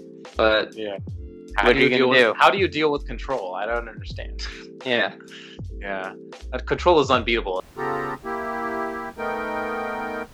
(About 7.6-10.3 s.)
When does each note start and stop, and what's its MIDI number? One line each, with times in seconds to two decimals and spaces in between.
7.77 8.14 49
7.77 8.14 59
7.77 8.14 65
7.77 8.14 67
7.77 8.14 69
7.77 8.14 82
8.24 9.09 58
8.24 9.09 64
8.24 9.09 67
9.18 10.23 57
9.18 10.23 59
9.18 10.23 63
9.18 10.23 70
9.18 10.23 79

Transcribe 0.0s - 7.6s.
But Yeah. How What do are you deal gonna with, do? How do you deal with control? I don't understand. yeah, Yeah, Uh, control is unbeatable.